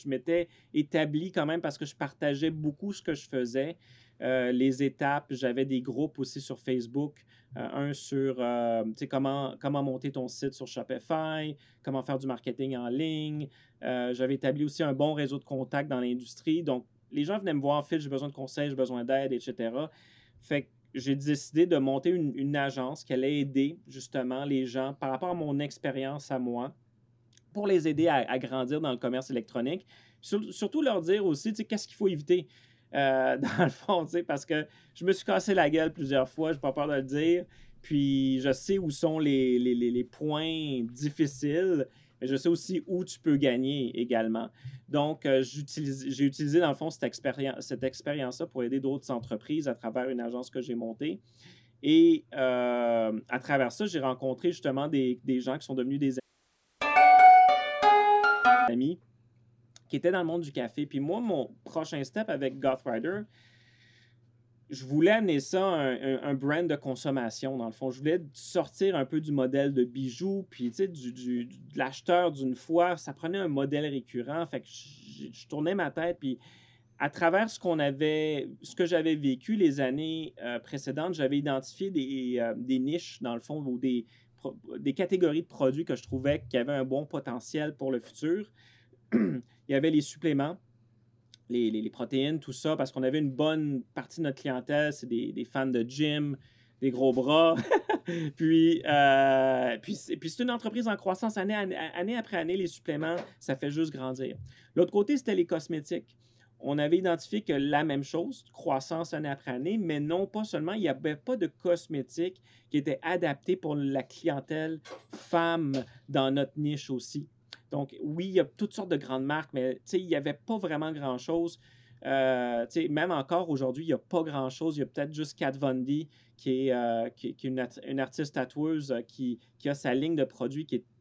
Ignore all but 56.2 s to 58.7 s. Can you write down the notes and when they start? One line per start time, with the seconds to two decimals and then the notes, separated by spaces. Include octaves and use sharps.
56.82 D4
56.96 F#5
57.19 F#5
57.48 D5
57.83 G#4
58.24 F6
58.45 B3